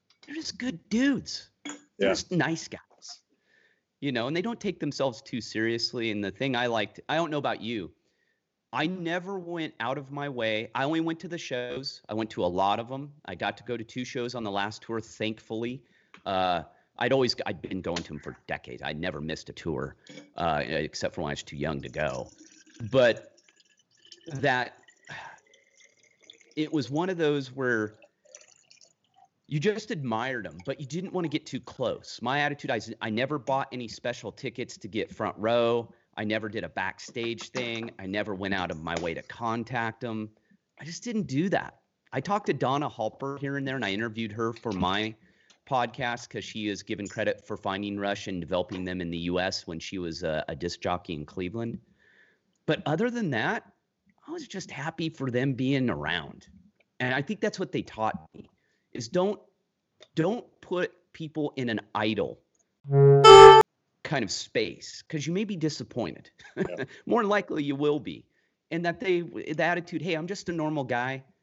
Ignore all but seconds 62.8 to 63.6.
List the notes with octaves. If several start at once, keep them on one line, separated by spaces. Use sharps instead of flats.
C#3
G4 A4